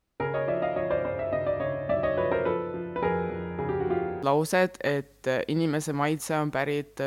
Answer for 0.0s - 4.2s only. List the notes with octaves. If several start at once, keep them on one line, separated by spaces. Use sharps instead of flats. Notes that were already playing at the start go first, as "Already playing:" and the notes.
C#3 G#4 A#4
C#5 D#5
F3 D5 E5
D#5 F5
F3 C#5 D#5
C5 D5
C#3 C5 D5
E5
C#3 D#5
D5
C#3 C#5 D#5
F#2 D5 E5
C#5 D#5
F3 B4 C#5
A#4 C5
F3 A4 B4
F3
B4
F2 G#4 A#4
F2
C#3 G#4
G4
F#4
F3 F4 G4